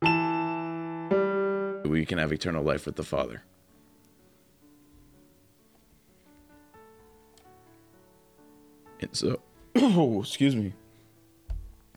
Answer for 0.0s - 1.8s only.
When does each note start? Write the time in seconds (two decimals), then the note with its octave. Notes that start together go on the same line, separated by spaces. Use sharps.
0.02 E3 A5 E7
1.11 G3